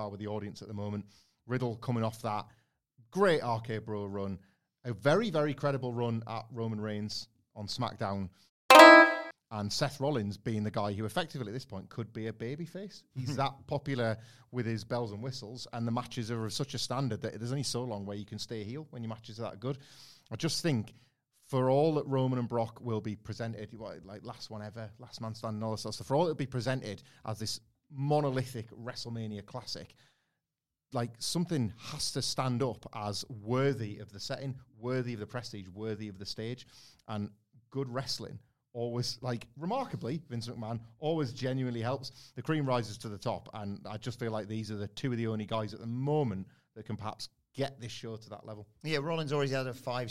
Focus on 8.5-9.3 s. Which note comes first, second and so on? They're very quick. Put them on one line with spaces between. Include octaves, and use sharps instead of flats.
C4 D#4 E4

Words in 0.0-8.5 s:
are with the audience at the moment. Riddle coming off that great RK Bro run, a very, very credible run at Roman Reigns on SmackDown,